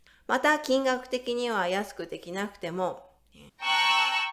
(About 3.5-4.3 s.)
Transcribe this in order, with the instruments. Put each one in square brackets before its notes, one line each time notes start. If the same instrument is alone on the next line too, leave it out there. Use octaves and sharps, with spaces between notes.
[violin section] G5 A5 A#5 C#6 E6 F#6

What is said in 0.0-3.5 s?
また金額的には安くできなくても、